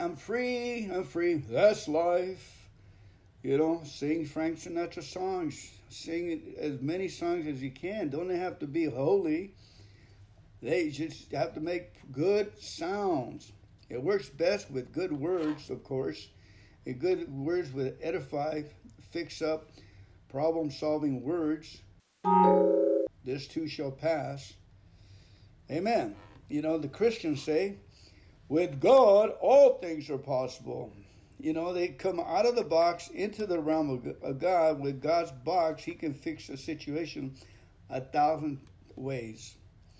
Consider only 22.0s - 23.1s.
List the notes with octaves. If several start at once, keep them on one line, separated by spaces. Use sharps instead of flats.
F#3 F#4 G4 G#5 A#5 D#6
E4 G4 G#4 C5 C#5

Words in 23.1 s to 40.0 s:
This too shall pass. Amen. You know, the Christians say, with God, all things are possible. You know, they come out of the box into the realm of God. With God's box, He can fix a situation a thousand ways.